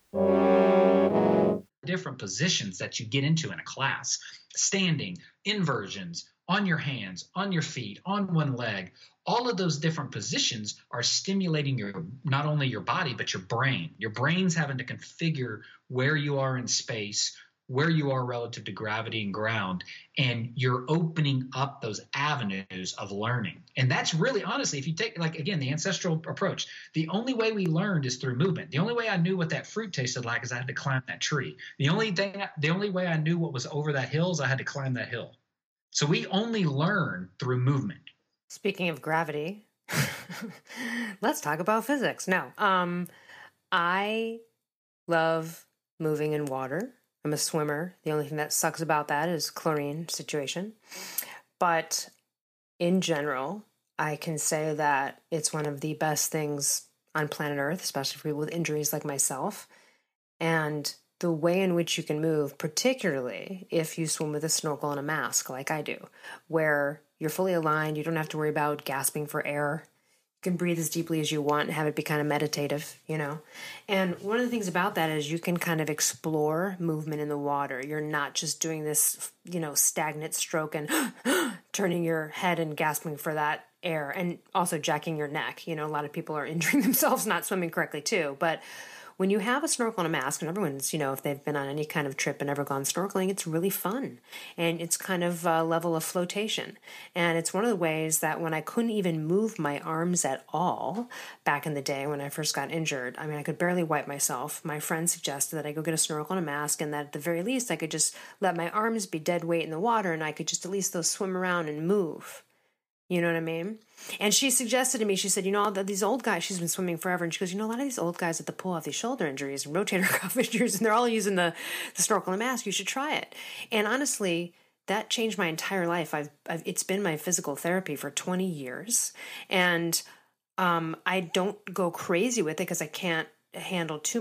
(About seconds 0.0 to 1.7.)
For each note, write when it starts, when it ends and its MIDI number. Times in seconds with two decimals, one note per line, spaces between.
0.15 1.08 42
0.15 1.08 55
0.15 1.08 73
1.10 1.53 42
1.10 1.53 46
1.10 1.53 52
1.10 1.53 54
1.10 1.53 56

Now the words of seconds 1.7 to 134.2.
different positions that you get into in a class. Standing inversions on your hands, on your feet, on one leg. All of those different positions are stimulating your not only your body but your brain. Your brain's having to configure where you are in space, where you are relative to gravity and ground, and you're opening up those avenues of learning. And that's really honestly, if you take like again the ancestral approach, the only way we learned is through movement. The only way I knew what that fruit tasted like is I had to climb that tree. The only thing, the only way I knew what was over that hill is I had to climb that hill. So we only learn through movement. Speaking of gravity, let's talk about physics. No, um, I love moving in water. I'm a swimmer. The only thing that sucks about that is chlorine situation. But in general, I can say that it's one of the best things on planet Earth, especially for people with injuries like myself. And the way in which you can move, particularly if you swim with a snorkel and a mask, like I do, where you're fully aligned, you don't have to worry about gasping for air. You can breathe as deeply as you want and have it be kind of meditative, you know? And one of the things about that is you can kind of explore movement in the water. You're not just doing this, you know, stagnant stroke and turning your head and gasping for that air and also jacking your neck. You know, a lot of people are injuring themselves not swimming correctly too. But when you have a snorkel and a mask, and everyone's, you know, if they've been on any kind of trip and ever gone snorkeling, it's really fun. And it's kind of a level of flotation. And it's one of the ways that when I couldn't even move my arms at all back in the day when I first got injured, I mean, I could barely wipe myself. My friend suggested that I go get a snorkel and a mask, and that at the very least, I could just let my arms be dead weight in the water and I could just at least those swim around and move. You know what I mean? And she suggested to me, she said, you know, all these old guys, she's been swimming forever. And she goes, you know, a lot of these old guys at the pool have these shoulder injuries and rotator cuff injuries, and they're all using the, the snorkel and mask. You should try it. And honestly, that changed my entire life. I've, I've it's been my physical therapy for 20 years. And um, I don't go crazy with it because I can't handle too